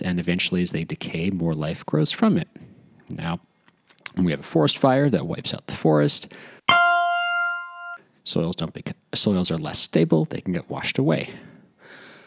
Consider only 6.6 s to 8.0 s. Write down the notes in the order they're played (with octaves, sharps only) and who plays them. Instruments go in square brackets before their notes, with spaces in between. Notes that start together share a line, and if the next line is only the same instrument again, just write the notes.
[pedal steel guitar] F5 C6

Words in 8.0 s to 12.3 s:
soils don't become, soils are less stable. They can get washed away.